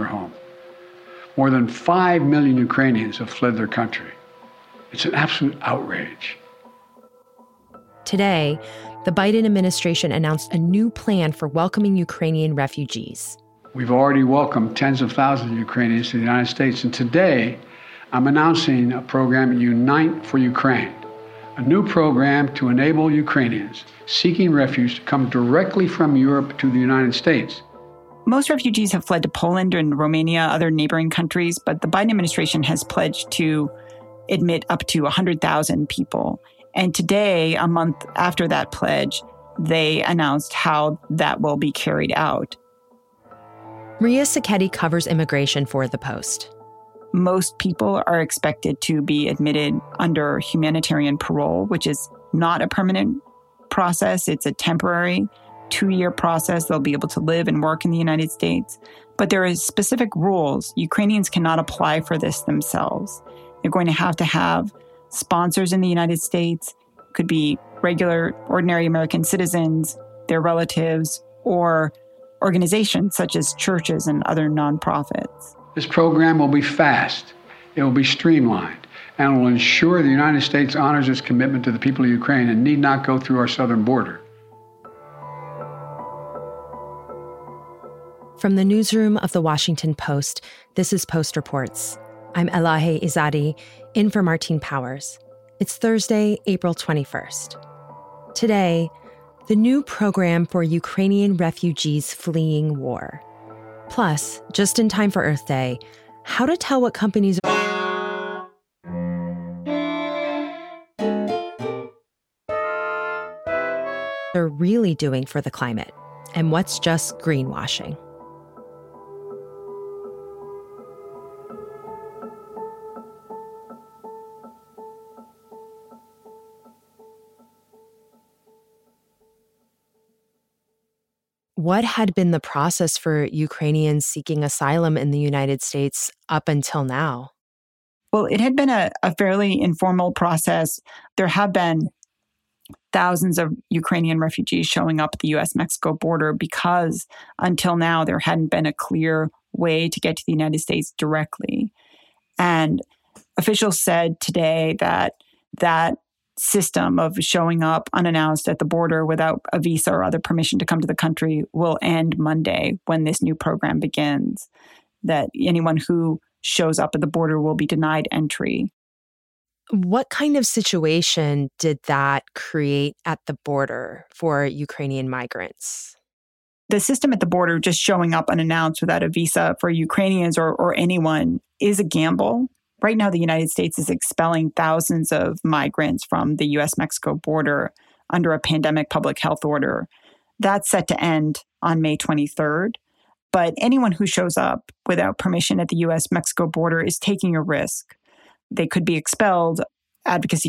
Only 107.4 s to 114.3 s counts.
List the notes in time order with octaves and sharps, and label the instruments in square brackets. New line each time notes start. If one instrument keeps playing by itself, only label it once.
[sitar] F#3 G#3 F#4
[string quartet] F2
[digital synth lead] D4 [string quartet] E4 F4
[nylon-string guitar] G#3 B3 C#4 D#4 F#4 A4
F4 A4 D#5 F5
B2 C4 G4 A4 A#4
[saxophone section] E2 A4 [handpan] D#5
[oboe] F4
[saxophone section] F2 C3 E4 [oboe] B4 [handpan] E5
[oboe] C#5